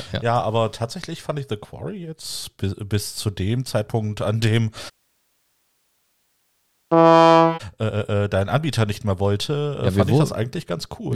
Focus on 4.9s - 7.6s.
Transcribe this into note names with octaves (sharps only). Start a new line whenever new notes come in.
E3